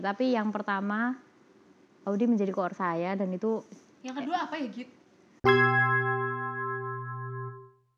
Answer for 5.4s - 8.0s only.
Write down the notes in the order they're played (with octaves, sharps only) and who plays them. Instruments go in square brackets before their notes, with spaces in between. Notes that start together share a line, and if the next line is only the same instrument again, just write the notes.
[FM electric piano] B2 G4 C6 E6 G#6